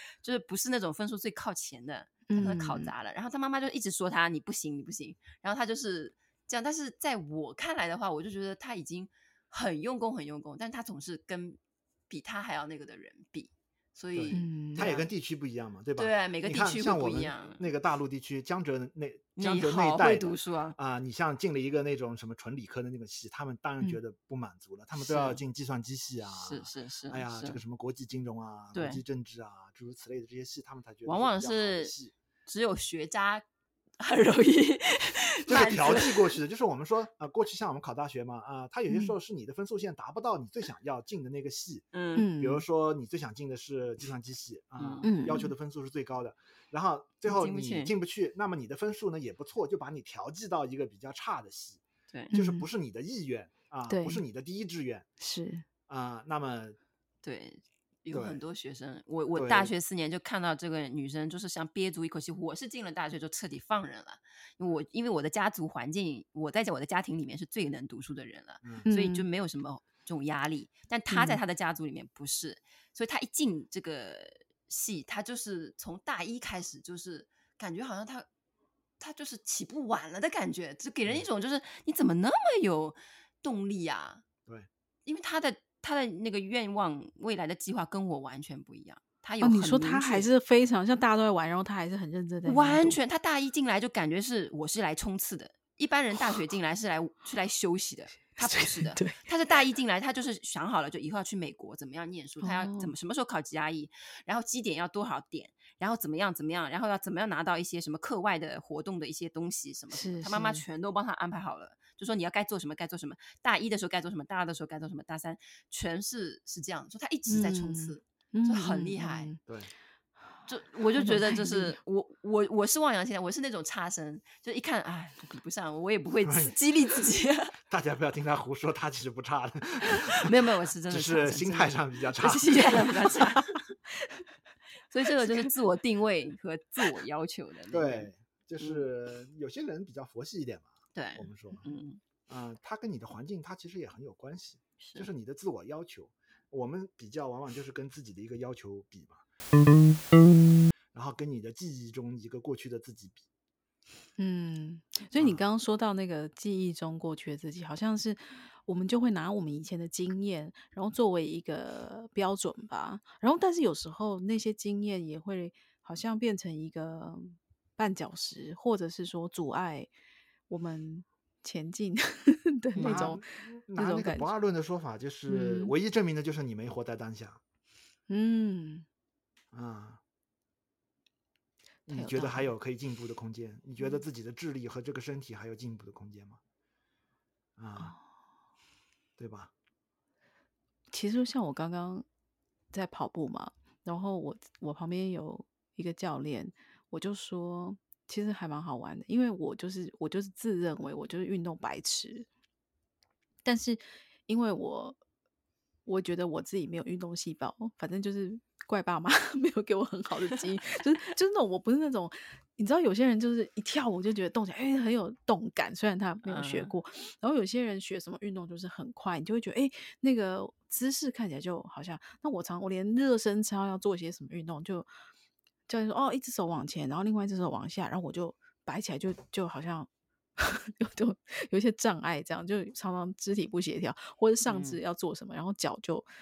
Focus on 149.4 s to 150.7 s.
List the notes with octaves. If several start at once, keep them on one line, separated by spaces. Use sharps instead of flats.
D3
D3
D#3
E3
F3
E3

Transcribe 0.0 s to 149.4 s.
就是不是那种分数最靠前的，他考砸了。嗯、然后他妈妈就一直说他你不行你不行，然后他就是这样。但是在我看来的话，我就觉得他已经很用功很用功，但他总是跟比他还要那个的人比。所以，它也跟地区不一样嘛，对吧？对，每个地区不一样。那个大陆地区，江浙那江浙那一带，读书啊，啊，你像进了一个那种什么纯理科的那个系，他们当然觉得不满足了，他们都要进计算机系啊，是是是。哎呀，这个什么国际金融啊，国际政治啊，诸如此类的这些系，他们才觉得往往是只有学渣。很容易，就是调剂过去的。就是我们说啊、呃，过去像我们考大学嘛，啊、呃，它有些时候是你的分数线达不到你最想要进的那个系，嗯，比如说你最想进的是计算机系啊，呃嗯、要求的分数是最高的，然后最后你进不去，那么你的分数呢也不错，就把你调剂到一个比较差的系，对，就是不是你的意愿啊，不是你的第一志愿，是。啊，那么对。有很多学生，我我大学四年就看到这个女生，就是想憋足一口气。我是进了大学就彻底放任了，因为我因为我的家族环境，我在我的家庭里面是最能读书的人了，嗯、所以就没有什么这种压力。但她在她的家族里面不是，嗯、所以她一进这个系，她就是从大一开始就是感觉好像她她就是起步晚了的感觉，就给人一种就是你怎么那么有动力啊？对，因为她的。他的那个愿望，未来的计划跟我完全不一样。他有、哦，你说他还是非常像大家都在玩，然后他还是很认真的。完全，他大一进来就感觉是我是来冲刺的。一般人大学进来是来是来休息的，他不是的。对，他是大一进来，他就是想好了，就以后要去美国，怎么样念书，他要怎么什么时候考 GRE，然后基点要多少点，然后怎么样怎么样，然后要怎么样拿到一些什么课外的活动的一些东西什么什么，他妈妈全都帮他安排好了。就说你要该做什么，该做什么。大一的时候该做什么，大二的时候该做什么，大三全是是这样，说他一直在冲刺，就、嗯、很厉害。嗯、对。就我就觉得 就是我我我是望洋兴叹，我是那种差生，就一看哎比不上，我也不会激励自己。大家不要听他胡说，他其实不差的。没有没有，我是真的，只是心态上比较差，心态上比较差。所以这个就是自我定位和自我要求的。对，就是有些人比较佛系一点嘛。对，我们说，嗯啊、呃，他跟你的环境，他其实也很有关系。是，就是你的自我要求，我们比较往往就是跟自己的一个要求比嘛。